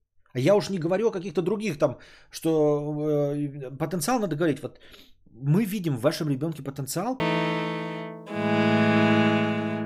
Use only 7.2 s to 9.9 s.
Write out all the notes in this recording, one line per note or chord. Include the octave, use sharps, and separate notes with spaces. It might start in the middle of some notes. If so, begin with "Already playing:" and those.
Already playing: E3 A3 D#4
A2 E3 G#3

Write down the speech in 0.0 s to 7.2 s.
А я уж не говорю о каких-то других там, что э, потенциал надо говорить. Вот мы видим в вашем ребенке потенциал.